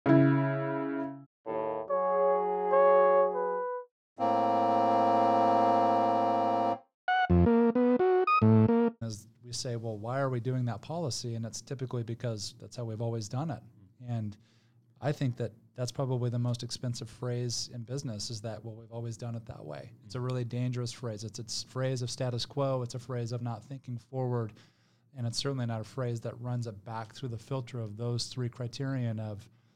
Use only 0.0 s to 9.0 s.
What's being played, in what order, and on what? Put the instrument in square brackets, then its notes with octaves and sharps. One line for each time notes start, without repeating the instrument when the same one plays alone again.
[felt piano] C#3 E4
[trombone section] D#2 A2
[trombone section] F#3 G#4 [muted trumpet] C#5
[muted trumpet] C#5
B4
[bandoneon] A2 A#3 C4
[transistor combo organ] F#5
F2
A#3
B3
F#4
D#6
A2
A#3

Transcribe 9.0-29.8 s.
is we say, well, why are we doing that policy? And it's typically because that's how we've always done it. And I think that that's probably the most expensive phrase in business is that, well, we've always done it that way. It's a really dangerous phrase. It's a phrase of status quo, it's a phrase of not thinking forward. And it's certainly not a phrase that runs it back through the filter of those three criterion of